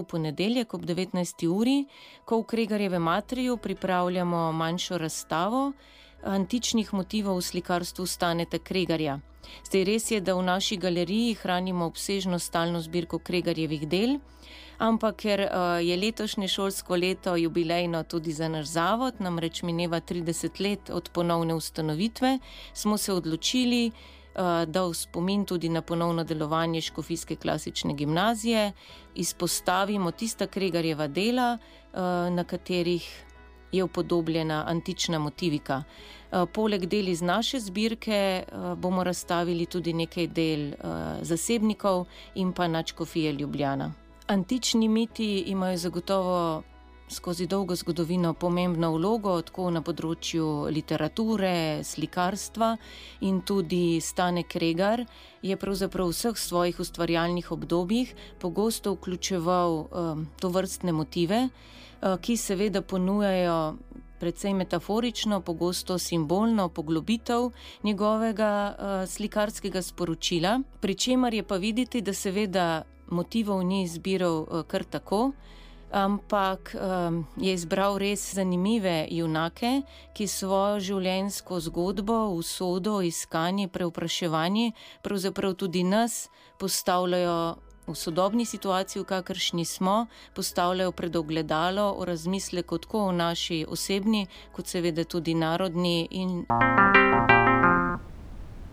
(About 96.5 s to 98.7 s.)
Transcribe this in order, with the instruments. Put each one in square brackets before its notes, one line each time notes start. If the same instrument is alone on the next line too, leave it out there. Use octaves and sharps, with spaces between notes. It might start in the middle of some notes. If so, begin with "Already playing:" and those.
Already playing: [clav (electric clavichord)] A#2
C4
G3
C4 G4
A#2
A#2 G4
C4
F3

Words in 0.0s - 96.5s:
v ponedeljek ob 19. uri, ko v Kregarjevem matriju pripravljamo manjšo razstavo antičnih motivov v slikarstvu Staneta Kregarja. Zdaj res je, da v naši galeriji hranimo obsežno stalno zbirko Kregarjevih del, ampak ker uh, je letošnje šolsko leto jubilejno tudi za naš zavod, namreč mineva 30 let od ponovne ustanovitve, smo se odločili, uh, da v spomin tudi na ponovno delovanje Škofijske klasične gimnazije izpostavimo tista Kregarjeva dela, uh, na katerih je upodobljena antična motivika. Eh, poleg del iz naše zbirke eh, bomo razstavili tudi nekaj del eh, zasebnikov in pa načkofije Ljubljana. Antični miti imajo zagotovo skozi dolgo zgodovino pomembno vlogo, tako na področju literature, slikarstva in tudi Stane Kregar je pravzaprav v vseh svojih ustvarjalnih obdobjih pogosto vključeval um, to vrstne motive. Eh, ki seveda ponujajo precej metaforično, pogosto simbolno poglobitev njegovega uh, slikarskega sporočila, pri čemer je pa videti, da seveda motivov ni izbiral uh, kar tako. Ampak um, je izbral res zanimive junake, ki svojo življenjsko zgodbo, usodo, iskanje, preupraševanje, pravzaprav tudi nas postavljajo v sodobni situaciji, v kakršni smo, postavljajo pred ogledalo o razmislek tako o naši osebni, kot seveda tudi narodni in